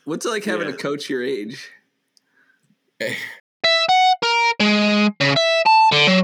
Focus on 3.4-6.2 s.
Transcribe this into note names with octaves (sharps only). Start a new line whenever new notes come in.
E5
F#5
A#4
G#3
C#3
E5
A5
D3
F#3